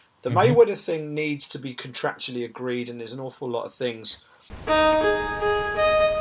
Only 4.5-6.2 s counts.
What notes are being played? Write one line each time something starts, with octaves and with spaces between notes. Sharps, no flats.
D#4
G#4
G#4
D#5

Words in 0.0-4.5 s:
The mm-hmm. Mayweather thing needs to be contractually agreed, and there's an awful lot of things